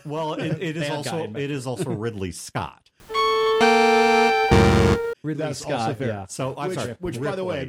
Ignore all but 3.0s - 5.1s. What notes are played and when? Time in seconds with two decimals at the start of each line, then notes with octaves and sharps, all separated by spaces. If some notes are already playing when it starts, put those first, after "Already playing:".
3.14 A4 C#6
3.61 A#3 G5
4.52 C#2 F#2 A2 A#4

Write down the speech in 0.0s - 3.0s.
well, it, it is also guy it is also Ridley Scott.